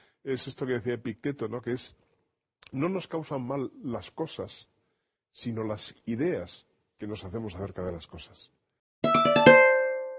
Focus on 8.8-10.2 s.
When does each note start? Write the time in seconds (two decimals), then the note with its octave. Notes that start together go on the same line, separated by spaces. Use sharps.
9.04 E5
9.15 D6
9.25 D5
9.36 A5
9.46 C5